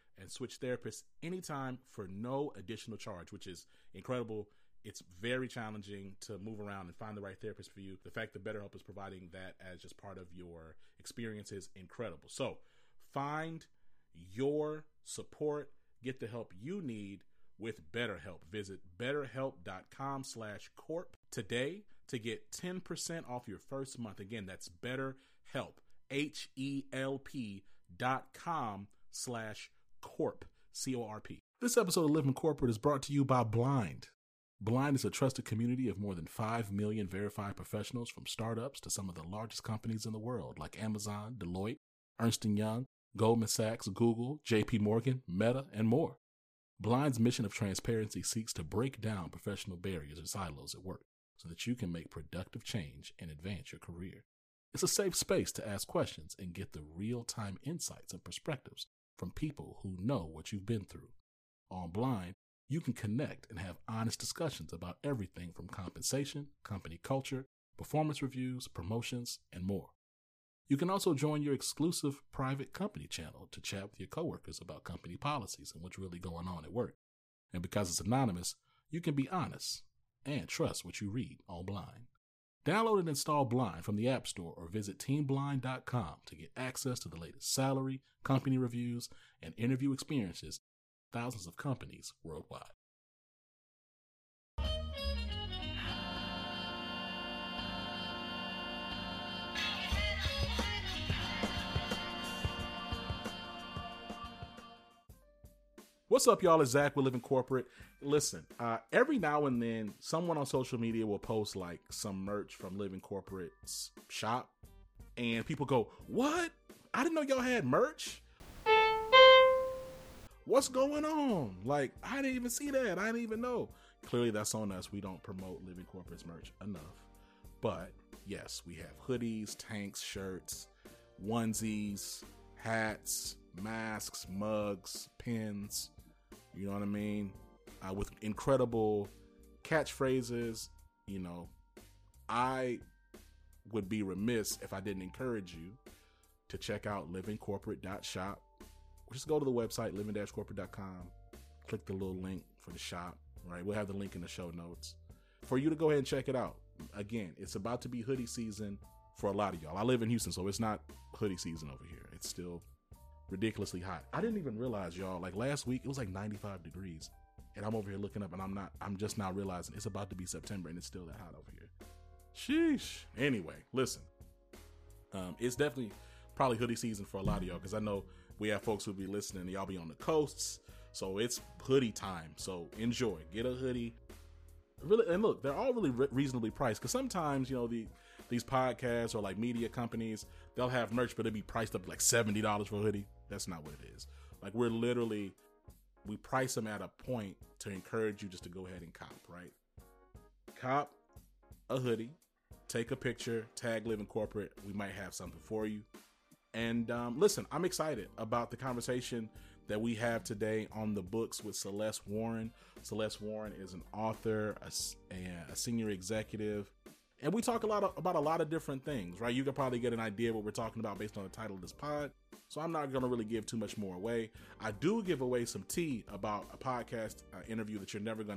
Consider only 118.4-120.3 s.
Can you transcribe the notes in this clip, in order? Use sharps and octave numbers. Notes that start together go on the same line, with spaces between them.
A4
C5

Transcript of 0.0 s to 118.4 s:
and switch therapists anytime for no additional charge, which is incredible. It's very challenging to move around and find the right therapist for you. The fact that BetterHelp is providing that as just part of your experience is incredible. So find your support, get the help you need with BetterHelp. Visit betterhelp.com slash corp today to get 10% off your first month. Again, that's betterhelp, H-E-L-P dot com slash corp, C-O-R-P. This episode of Living Corporate is brought to you by Blind. Blind is a trusted community of more than 5 million verified professionals from startups to some of the largest companies in the world like Amazon, Deloitte, Ernst & Young, Goldman Sachs, Google, JP Morgan, Meta, and more. Blind's mission of transparency seeks to break down professional barriers and silos at work so that you can make productive change and advance your career. It's a safe space to ask questions and get the real time insights and perspectives from people who know what you've been through. On Blind, you can connect and have honest discussions about everything from compensation, company culture, performance reviews, promotions, and more. You can also join your exclusive private company channel to chat with your coworkers about company policies and what's really going on at work. And because it's anonymous, you can be honest and trust what you read on Blind. Download and install Blind from the App Store or visit teamblind.com to get access to the latest salary, company reviews, and interview experiences thousands of companies worldwide. What's up, y'all? It's Zach with Living Corporate. Listen, uh, every now and then, someone on social media will post like some merch from Living Corporate's shop, and people go, "What? I didn't know y'all had merch.